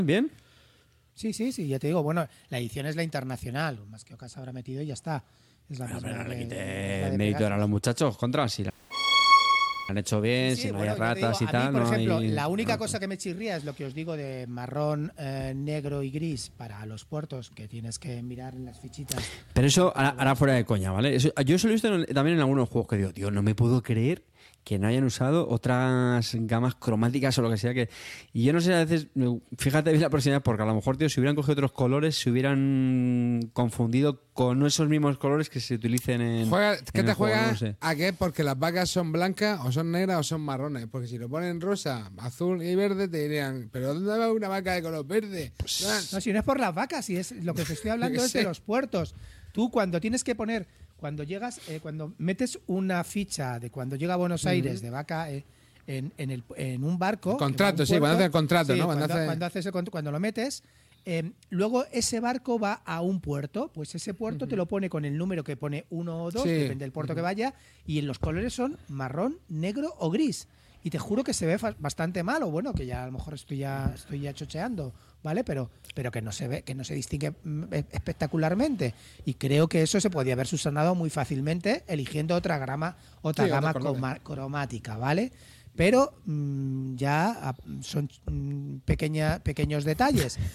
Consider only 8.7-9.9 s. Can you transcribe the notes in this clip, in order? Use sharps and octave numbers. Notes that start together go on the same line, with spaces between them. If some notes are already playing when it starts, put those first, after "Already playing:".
C#6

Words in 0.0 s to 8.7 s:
¿Bien? Sí, sí, sí, ya te digo, bueno, la edición es la internacional, más que Ocas habrá metido y ya está. Es la Pero, misma pero no le de mérito a los muchachos, contra, si lo